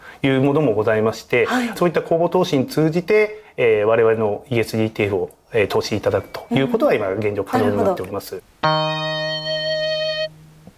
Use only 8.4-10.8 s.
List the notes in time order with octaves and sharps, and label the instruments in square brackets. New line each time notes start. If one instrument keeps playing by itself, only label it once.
[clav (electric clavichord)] D#3 [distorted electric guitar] D#5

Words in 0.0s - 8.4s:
いうものもございまして、はい、そういった公募投資に通じて、えー、我々の ESGTF をえ投資いただくということは今現状可能になっております。